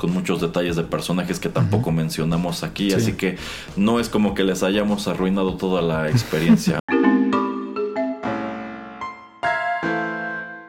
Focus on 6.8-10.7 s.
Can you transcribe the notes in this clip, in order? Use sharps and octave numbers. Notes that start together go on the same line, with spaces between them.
C4 C#4 E4 G4 A#4
G#3 B3 C4 D#4
G4 A4 D5 B5 C#6 D6
G#4
C4 E5
C2 A2 C#4
C6
E5 F5 A#5 C6 G#6
E3 A3 C5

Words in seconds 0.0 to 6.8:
Con muchos detalles de personajes que tampoco mencionamos aquí. Sí. Así que no es como que les hayamos arruinado toda la experiencia.